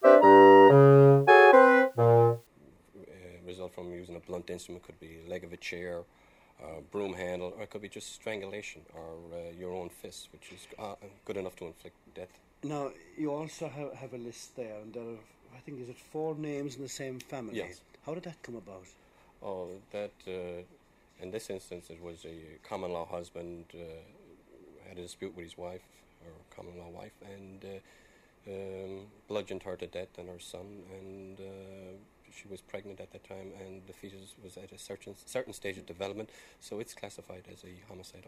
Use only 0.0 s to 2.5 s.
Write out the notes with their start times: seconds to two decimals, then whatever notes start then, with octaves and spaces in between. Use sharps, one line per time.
0.04 C4 D4 G4 B4 E5
0.22 G2 A#5
0.70 C#3
1.28 F#4 G#4 A4 C#5 G#5
1.53 C4 B4
1.98 A#2